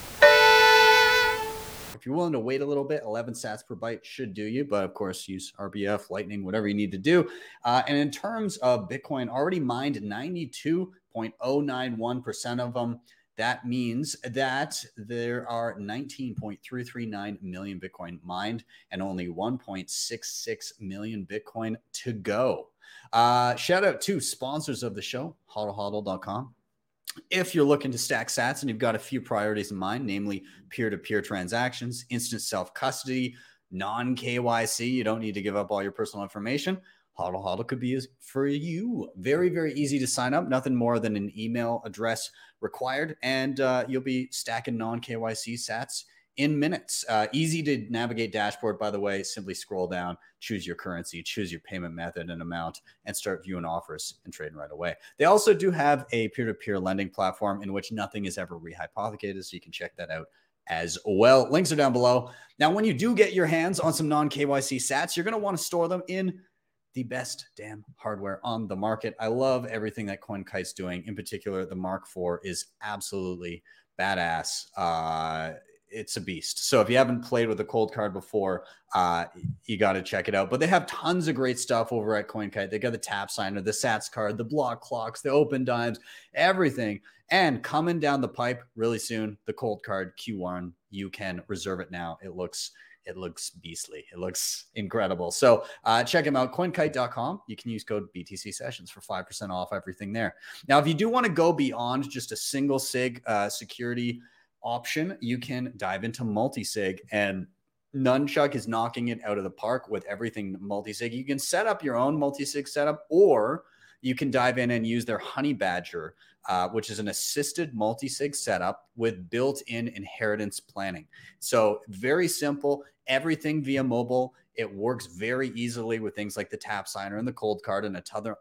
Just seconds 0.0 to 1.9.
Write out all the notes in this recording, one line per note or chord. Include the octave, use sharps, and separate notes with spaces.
A4 B4 D5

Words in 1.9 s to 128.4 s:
If you're willing to wait a little bit, 11 sats per byte should do you. But of course, use RBF, Lightning, whatever you need to do. Uh, and in terms of Bitcoin, already mined 92.091% of them. That means that there are 19.339 million Bitcoin mined and only 1.66 million Bitcoin to go. Uh, shout out to sponsors of the show, hodlhodl.com. If you're looking to stack sats and you've got a few priorities in mind, namely peer to peer transactions, instant self custody, non KYC, you don't need to give up all your personal information. Hodl Hodl could be for you. Very, very easy to sign up. Nothing more than an email address required, and uh, you'll be stacking non KYC sats in minutes. Uh, easy to navigate dashboard, by the way. Simply scroll down, choose your currency, choose your payment method and amount, and start viewing offers and trading right away. They also do have a peer to peer lending platform in which nothing is ever rehypothecated. So you can check that out as well. Links are down below. Now, when you do get your hands on some non KYC sats, you're going to want to store them in the best damn hardware on the market. I love everything that CoinKite's doing. In particular, the Mark IV is absolutely badass. Uh, it's a beast. So if you haven't played with a Coldcard before, uh, you got to check it out. But they have tons of great stuff over at CoinKite. They got the Tapsigner, the Satscard, the block clocks, the Opendimes, everything. And coming down the pipe really soon, the Coldcard Q1. You can reserve it now. It looks it looks beastly. It looks incredible. So uh, check them out, coinkite.com. You can use code BTC sessions for 5% off everything there. Now, if you do want to go beyond just a single SIG uh, security option, you can dive into multi-sig and Nunchuk is knocking it out of the park with everything multi-sig. You can set up your own multi-sig setup or you can dive in and use their Honey Badger, uh, which is an assisted multi-sig setup with built-in inheritance planning. So very simple, everything via mobile. It works very easily with things like the Tapsigner and the Coldcard and a ton,